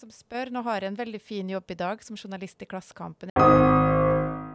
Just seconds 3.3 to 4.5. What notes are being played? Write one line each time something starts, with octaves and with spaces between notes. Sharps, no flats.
G#1 D#6